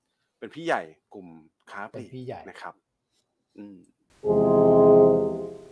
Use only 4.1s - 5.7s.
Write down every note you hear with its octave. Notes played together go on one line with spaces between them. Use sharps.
E2 C3 F3 G#3 G#4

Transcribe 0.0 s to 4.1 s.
เป็นพี่ใหญ่กลุ่มค้าปลีกพี่ใหญ่นะครับอืม